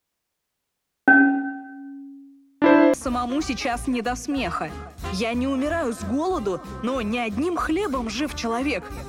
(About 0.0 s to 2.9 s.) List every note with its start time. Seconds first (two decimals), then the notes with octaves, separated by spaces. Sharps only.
1.08 C#4
2.62 D4 E4 C5